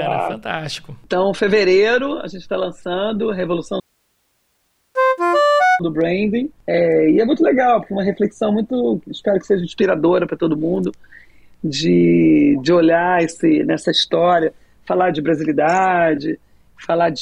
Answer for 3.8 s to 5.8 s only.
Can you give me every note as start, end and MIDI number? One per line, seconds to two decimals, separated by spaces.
4.97 5.11 72
5.20 5.32 65
5.34 5.58 74
5.61 5.74 78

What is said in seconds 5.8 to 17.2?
do Branding. É, e é muito legal, porque é uma reflexão muito, espero que seja inspiradora para todo mundo de, de olhar esse, nessa história, falar de brasilidade, falar de